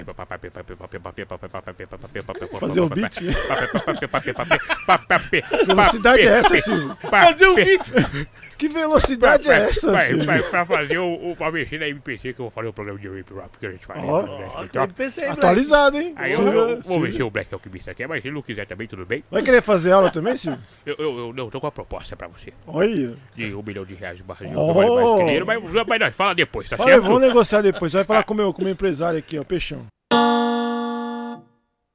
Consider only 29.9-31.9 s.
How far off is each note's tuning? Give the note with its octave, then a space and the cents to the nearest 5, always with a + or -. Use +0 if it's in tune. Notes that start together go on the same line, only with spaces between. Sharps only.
A#3 +25 D4 -40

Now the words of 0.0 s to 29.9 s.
É? Fazer um beat? que velocidade é essa, Silvio? Fazer um beat? Que velocidade é essa, Silvio? Pra, pra, fazer o, o, pra mexer na MPC, que eu vou fazer o programa de rap Rap que a gente fala. Oh, MPC, Atualizado, hein? Aí eu, vou mexer o Black Alquimista aqui, mas se ele não quiser também, tudo bem. Vai querer fazer aula também, Silvio? Eu, eu, eu não tô com uma proposta pra você. Olha. De um milhão de reais de barra de Oh. vale mais dinheiro, mas, mas nós fala depois, tá Olha, certo? vamos negociar depois. Você vai falar com o meu, com o meu empresário aqui, ó, Peixão.